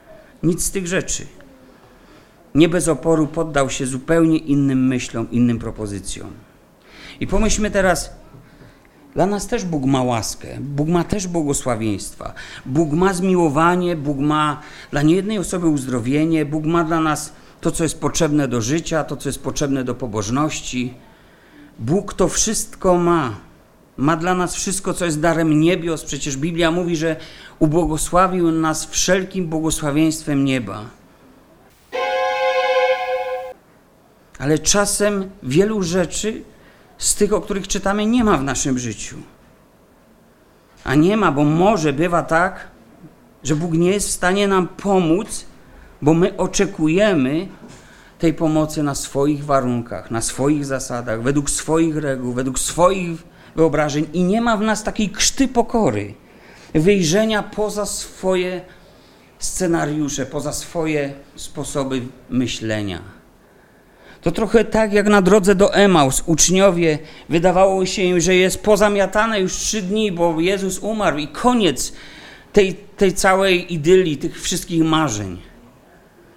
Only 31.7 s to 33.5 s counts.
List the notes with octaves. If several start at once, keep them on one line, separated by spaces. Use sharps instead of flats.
C5 F#5 G#5